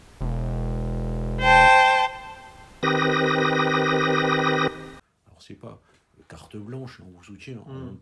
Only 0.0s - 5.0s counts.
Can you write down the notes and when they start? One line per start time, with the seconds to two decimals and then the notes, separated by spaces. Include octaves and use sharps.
0.21 E1
1.42 C5 G5 A5
2.83 D#3 C4 G4 B4 D#6 A#6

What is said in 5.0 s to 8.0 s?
Alors c'est pas carte blanche, on vous soutient en mmh.